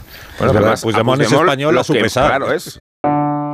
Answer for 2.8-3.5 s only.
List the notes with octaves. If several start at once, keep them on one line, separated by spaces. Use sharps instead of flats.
D3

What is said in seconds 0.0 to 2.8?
Bueno, Es verdad, verdad, Puigdemont a es español lo a su que- pesar. Claro, es.